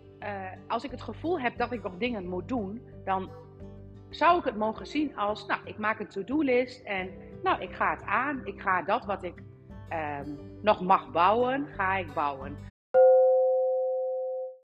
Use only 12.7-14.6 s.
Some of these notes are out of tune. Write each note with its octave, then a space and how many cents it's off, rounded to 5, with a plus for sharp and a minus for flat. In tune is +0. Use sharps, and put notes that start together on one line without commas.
C5 -20 F#5 +0